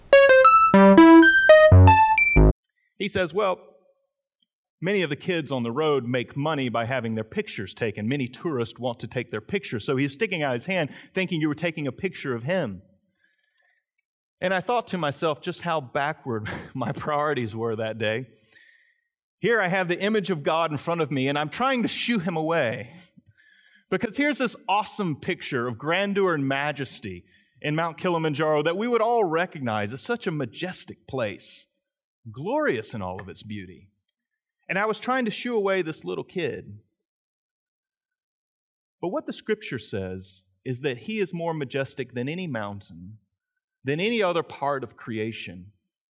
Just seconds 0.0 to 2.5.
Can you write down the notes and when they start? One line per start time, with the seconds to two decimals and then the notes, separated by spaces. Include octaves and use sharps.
0.13 C#5
0.29 C5
0.45 E6
0.74 G3
0.98 E4
1.22 G6
1.49 D#5
1.72 F#2
1.87 A5
2.18 D7
2.36 G#1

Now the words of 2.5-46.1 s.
He says, Well, many of the kids on the road make money by having their pictures taken. Many tourists want to take their pictures. So he's sticking out his hand, thinking you were taking a picture of him. And I thought to myself just how backward my priorities were that day. Here I have the image of God in front of me, and I'm trying to shoo him away. Because here's this awesome picture of grandeur and majesty in Mount Kilimanjaro that we would all recognize as such a majestic place, glorious in all of its beauty. And I was trying to shoo away this little kid. But what the scripture says is that he is more majestic than any mountain, than any other part of creation.